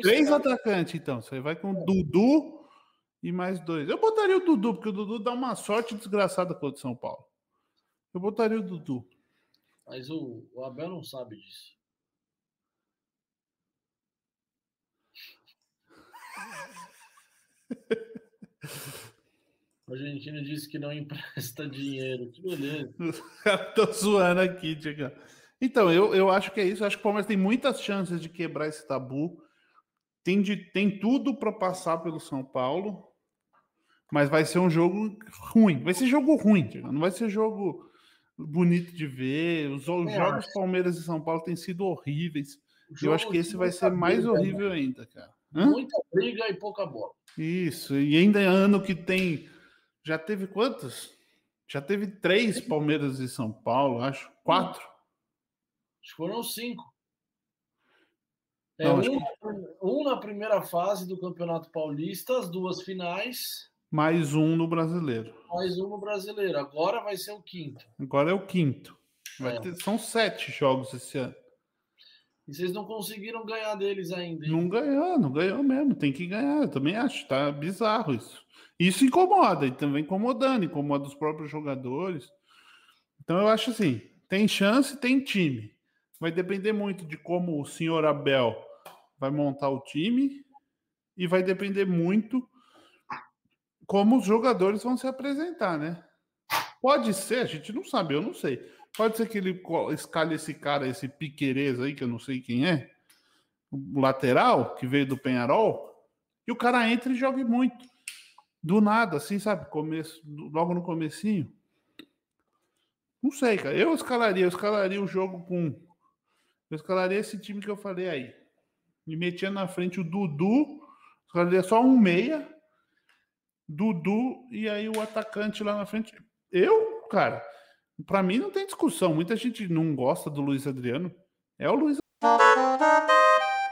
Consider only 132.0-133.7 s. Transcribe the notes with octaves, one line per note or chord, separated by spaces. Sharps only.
A#3 D4
A4 B4 C#5
C4
D4 D#4
C5 D#5
G5